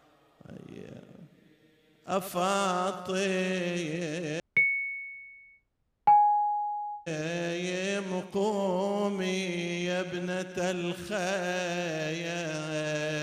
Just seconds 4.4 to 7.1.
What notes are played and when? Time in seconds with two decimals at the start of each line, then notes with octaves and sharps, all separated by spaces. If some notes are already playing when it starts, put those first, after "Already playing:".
4.57 C#7
6.07 G#5